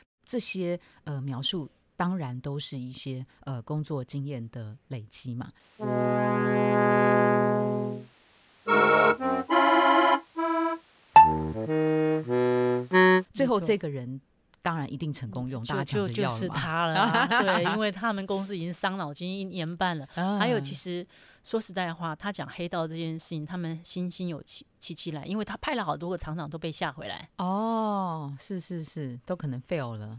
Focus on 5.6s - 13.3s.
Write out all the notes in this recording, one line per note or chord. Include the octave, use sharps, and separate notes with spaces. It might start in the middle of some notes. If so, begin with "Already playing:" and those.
B2 G#3
D2 G#2 G#3 A#4 C#6 E6
F#2 C4
C#4 E4 F4 B5 C6
E4
D#2 A5
A2
D#3
B2
F#3